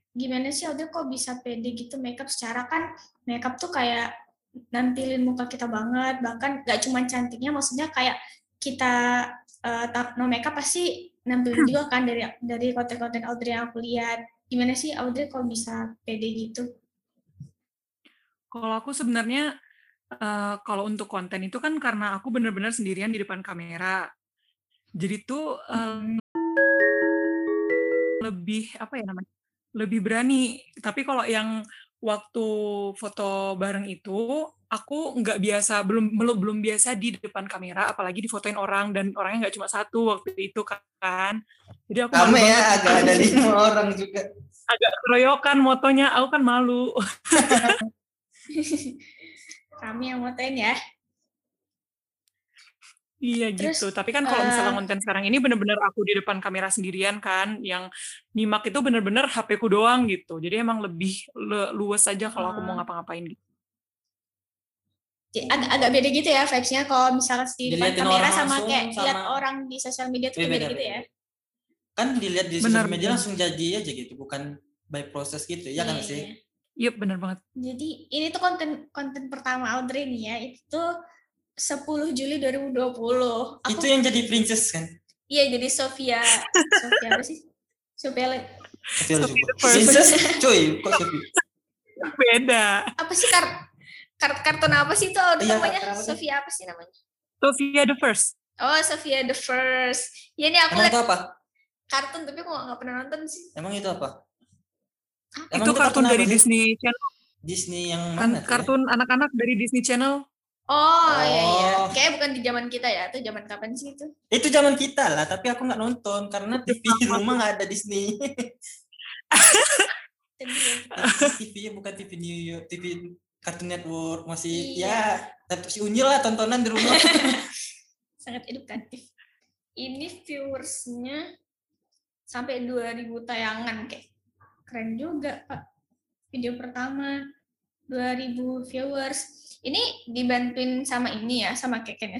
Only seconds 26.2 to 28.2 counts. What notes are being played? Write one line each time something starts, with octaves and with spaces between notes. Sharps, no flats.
E4
C#5 G#6
G#4 A#6
E4
E4
G#4
B4 B6
B4